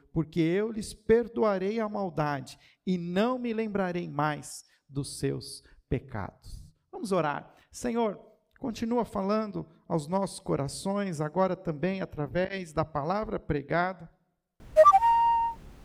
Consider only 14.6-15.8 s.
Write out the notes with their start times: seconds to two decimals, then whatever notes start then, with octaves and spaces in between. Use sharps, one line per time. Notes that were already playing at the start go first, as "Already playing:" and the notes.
14.77 D#5
14.85 D6
14.93 G5
15.00 A#5